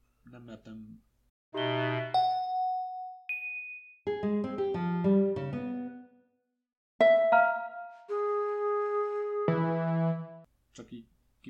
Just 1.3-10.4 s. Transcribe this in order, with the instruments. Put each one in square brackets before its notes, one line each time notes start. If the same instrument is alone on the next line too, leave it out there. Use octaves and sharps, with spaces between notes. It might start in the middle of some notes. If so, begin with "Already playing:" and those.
[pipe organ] B2 [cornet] D#4 [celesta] G4 G7 [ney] E5
[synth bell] F#5
D#7
[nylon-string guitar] G#4
G#3
C4
G4
F3
G3
C#3
B3
[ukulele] E5
[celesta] F5 A#5 F6
[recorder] G#4
[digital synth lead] E3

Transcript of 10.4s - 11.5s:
csak így